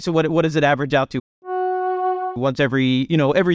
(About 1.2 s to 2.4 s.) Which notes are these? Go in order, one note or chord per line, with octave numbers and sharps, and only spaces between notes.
F#4